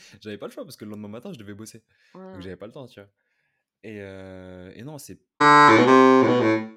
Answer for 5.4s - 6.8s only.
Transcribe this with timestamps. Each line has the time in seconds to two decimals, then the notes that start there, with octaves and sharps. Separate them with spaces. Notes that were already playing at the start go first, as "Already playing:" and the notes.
Already playing: D3
5.69 A2
5.78 B2
5.87 C3
6.22 A2
6.28 B2
6.41 A2